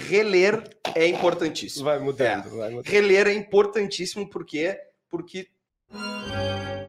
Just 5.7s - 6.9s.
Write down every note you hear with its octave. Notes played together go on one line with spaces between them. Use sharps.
G#3 B3 B4 F6
G1 C#4 G4 G6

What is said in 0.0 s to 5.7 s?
reler é importantíssimo. Vai mudando, é. vai mudando. Reler é importantíssimo porque porque